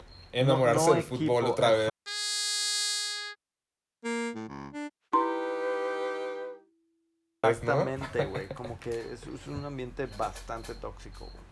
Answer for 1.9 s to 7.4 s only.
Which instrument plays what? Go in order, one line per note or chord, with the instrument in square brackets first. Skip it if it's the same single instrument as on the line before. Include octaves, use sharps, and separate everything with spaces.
[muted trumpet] G#4
[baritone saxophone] A#3
A2
C#2
D4
[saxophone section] G3 D#4 G4 [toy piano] E4 [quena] B4 [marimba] C6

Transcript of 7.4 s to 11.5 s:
Exactamente, güey. Como que es, es un ambiente bastante tóxico, güey.